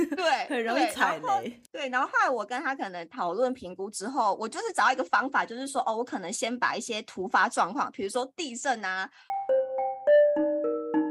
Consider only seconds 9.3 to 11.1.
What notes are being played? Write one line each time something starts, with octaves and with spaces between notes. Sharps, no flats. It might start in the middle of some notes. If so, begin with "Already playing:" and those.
Already playing: G5
C5
G5
D5
D#4
A#4
D#4